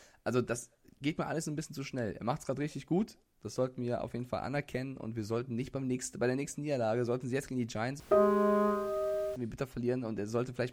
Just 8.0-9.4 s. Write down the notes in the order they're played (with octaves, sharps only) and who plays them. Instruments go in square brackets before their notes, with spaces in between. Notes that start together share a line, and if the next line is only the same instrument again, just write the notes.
[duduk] G#3 [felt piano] G4 D#5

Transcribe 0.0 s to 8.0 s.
Also das geht mir alles ein bisschen zu schnell. Er macht es gerade richtig gut. Das sollten wir auf jeden Fall anerkennen und wir sollten nicht beim nächsten, bei der nächsten Niederlage, sollten sie jetzt gegen die Giants